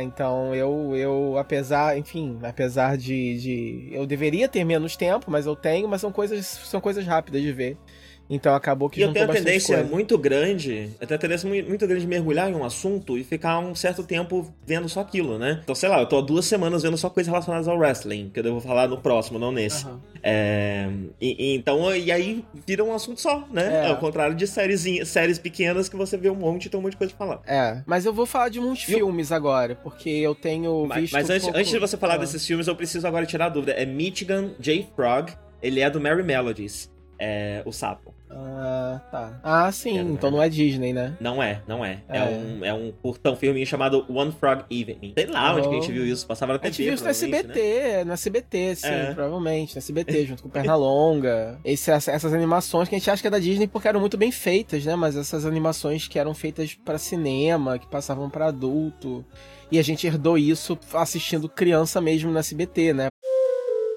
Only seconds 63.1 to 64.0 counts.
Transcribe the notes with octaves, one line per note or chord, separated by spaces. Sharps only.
C5
B4
A4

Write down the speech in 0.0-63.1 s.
Então eu, eu apesar, enfim, apesar de, de eu deveria ter menos tempo, mas eu tenho, mas são coisas são coisas rápidas de ver. Então acabou que e eu tenho a tendência coisa. muito grande, eu tenho a tendência muito grande de mergulhar em um assunto e ficar um certo tempo vendo só aquilo, né? Então, sei lá, eu tô há duas semanas vendo só coisas relacionadas ao wrestling, que eu devo falar no próximo, não nesse. Uhum. É, e, então, e aí vira um assunto só, né? É. Ao contrário de séries, séries pequenas que você vê um monte e tem um monte de coisa pra falar. É, mas eu vou falar de muitos eu... filmes agora, porque eu tenho mas, visto. Mas antes, pouco... antes de você falar ah. desses filmes, eu preciso agora tirar a dúvida. É Michigan J. Frog, ele é do Merry Melodies é o sapo. Ah, tá. Ah, sim. Então não é Disney, né? Não é, não é. É, é um, é um curtão filminho chamado One Frog Evening. Sei lá oh. onde que a gente viu isso. Passava na TV. A gente viu isso no SBT, né? no SBT, sim, é. provavelmente. No SBT, junto com Pernalonga. Esse, essas animações que a gente acha que é da Disney porque eram muito bem feitas, né? Mas essas animações que eram feitas para cinema, que passavam para adulto. E a gente herdou isso assistindo criança mesmo no SBT, né?